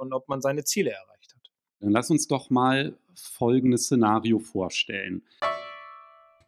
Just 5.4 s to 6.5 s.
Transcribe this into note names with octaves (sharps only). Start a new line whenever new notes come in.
D5 E5 C#6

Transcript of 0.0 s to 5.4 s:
und ob man seine Ziele erreicht hat. Dann lass uns doch mal folgendes Szenario vorstellen.